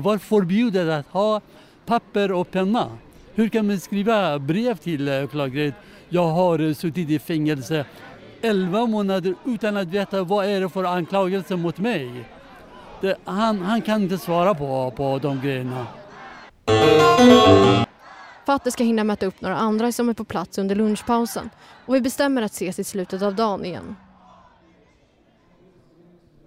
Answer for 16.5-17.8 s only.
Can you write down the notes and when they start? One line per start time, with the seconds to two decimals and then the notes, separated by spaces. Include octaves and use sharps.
16.68 A2
16.82 D#3
16.99 F4
17.18 B3
17.29 A3
17.45 G2
17.63 A#2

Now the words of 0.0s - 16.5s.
var förbjudet att ha papper och penna. Hur kan man skriva brev till eh, åklagaren? Jag har eh, suttit i fängelse 11 månader utan att veta vad är det för anklagelse mot mig. Det, han, han kan inte svara på, på de grejerna.